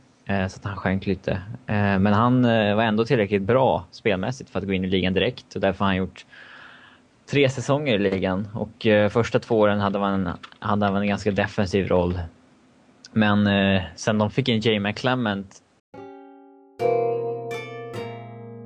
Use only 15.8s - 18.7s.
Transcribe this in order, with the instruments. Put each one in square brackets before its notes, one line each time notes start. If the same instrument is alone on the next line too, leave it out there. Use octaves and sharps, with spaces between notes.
[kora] C#4 G4
[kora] B2 E3 C4 [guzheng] A#3
[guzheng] A4 D5
[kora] A#2 G#3 A#3 [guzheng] E5 A#5